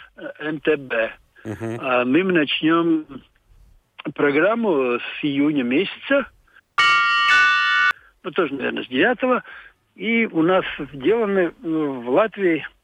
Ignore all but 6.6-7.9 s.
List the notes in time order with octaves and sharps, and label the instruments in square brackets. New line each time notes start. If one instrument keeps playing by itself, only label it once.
[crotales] D6 F6 A#6 C#7 F#7
F#6 A6 C#7 E7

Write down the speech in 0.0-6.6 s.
МТБ. Uh-huh. А мы начнем программу с июня месяца,